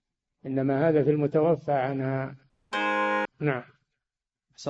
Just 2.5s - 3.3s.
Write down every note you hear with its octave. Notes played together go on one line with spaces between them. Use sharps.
G#3 D#4 A#4 C5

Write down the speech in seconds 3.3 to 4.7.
نعم. أحسن